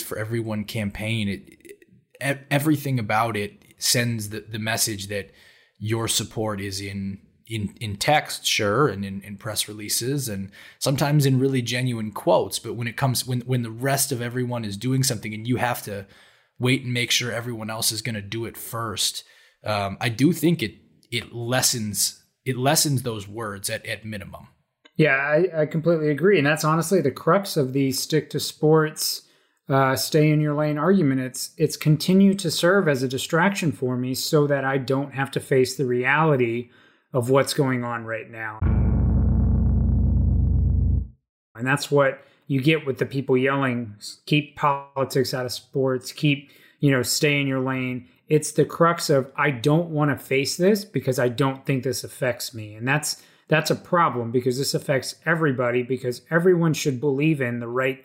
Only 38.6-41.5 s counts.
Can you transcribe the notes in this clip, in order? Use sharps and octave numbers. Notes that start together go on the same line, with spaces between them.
F1 B1 A2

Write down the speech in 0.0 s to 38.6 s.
for everyone campaign. It, it everything about it sends the the message that your support is in in in text, sure, and in, in press releases, and sometimes in really genuine quotes. But when it comes when when the rest of everyone is doing something, and you have to wait and make sure everyone else is going to do it first, um, I do think it it lessens it lessens those words at at minimum. Yeah, I, I completely agree, and that's honestly the crux of the stick to sports. Uh, stay in your lane argument. It's it's continue to serve as a distraction for me so that I don't have to face the reality of what's going on right now.